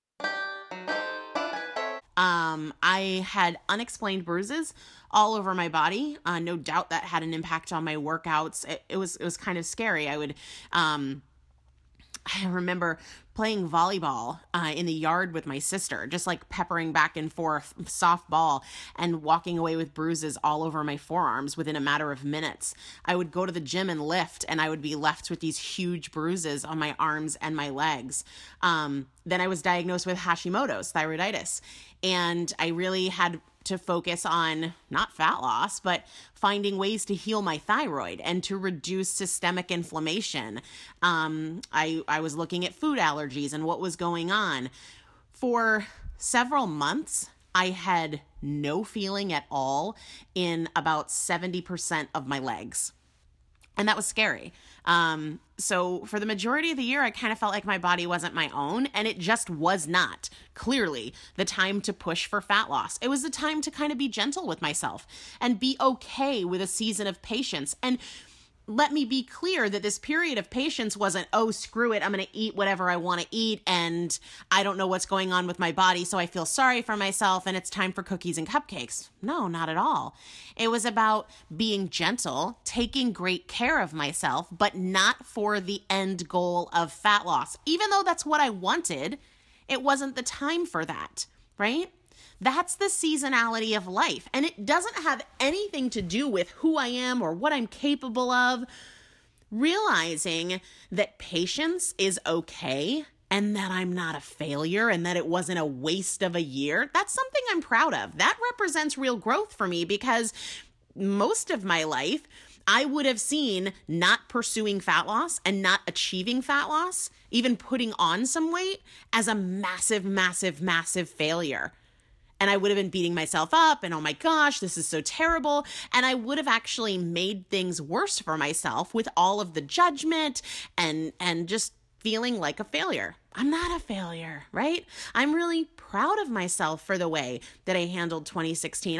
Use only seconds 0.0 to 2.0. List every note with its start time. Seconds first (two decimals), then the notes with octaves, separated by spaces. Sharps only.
0.20 D4 G4
0.71 F#3
0.88 D#4 G4 A4 C5
1.35 D4 E4 F4 F#5
1.53 B4 G#5
1.76 C4 A4 C#5 E5